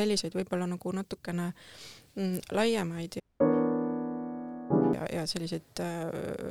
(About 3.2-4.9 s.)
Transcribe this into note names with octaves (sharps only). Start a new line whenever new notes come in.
E3 B3 D4 A#4 C#5
C#3 E3 G3 B3 D4